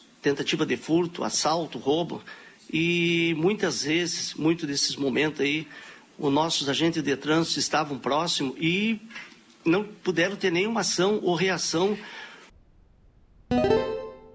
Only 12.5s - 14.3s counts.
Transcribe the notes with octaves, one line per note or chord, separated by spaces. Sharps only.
B3
D#5
G4
A4
C5